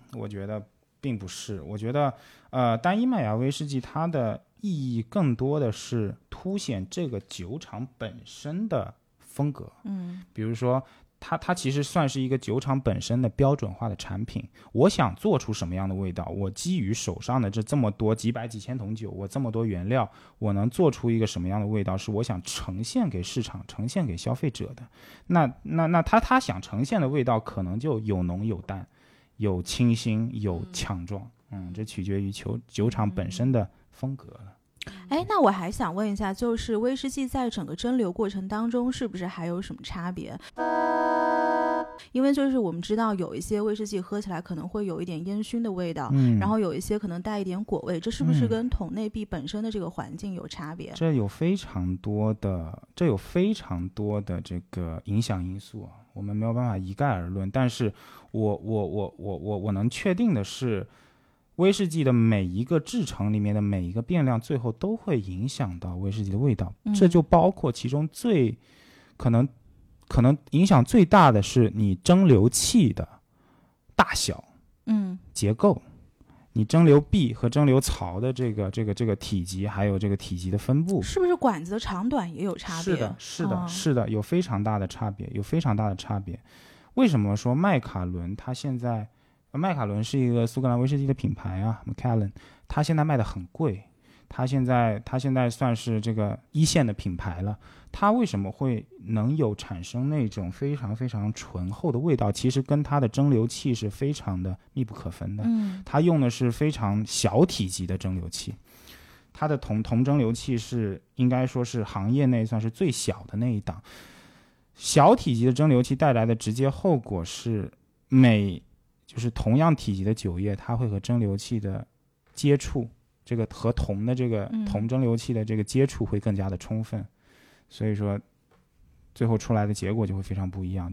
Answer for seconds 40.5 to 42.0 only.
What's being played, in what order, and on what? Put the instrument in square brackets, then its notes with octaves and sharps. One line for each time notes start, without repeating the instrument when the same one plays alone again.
[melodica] B3 D#4 E4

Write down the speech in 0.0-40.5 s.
我觉得并不是。我觉得，呃，单一麦芽威士忌它的意义更多的是凸显这个酒厂本身的风格。嗯比如说，它它其实算是一个酒厂本身的标准化的产品。我想做出什么样的味道，我基于手上的这这么多几百几千桶酒，我这么多原料，我能做出一个什么样的味道，是我想呈现给市场、呈现给消费者的。那那那他他想呈现的味道，可能就有浓有淡，有清新有强壮。嗯，这取决于酒酒厂本身的风格了。哎，那我还想问一下，就是威士忌在整个蒸馏过程当中，是不是还有什么差别？